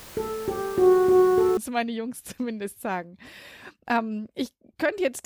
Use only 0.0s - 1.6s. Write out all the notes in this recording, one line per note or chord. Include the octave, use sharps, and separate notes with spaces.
A4
G4
F#4
F#4
A4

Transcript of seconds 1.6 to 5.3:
es meine Jungs zumindest sagen. Ähm, ich könnte jetzt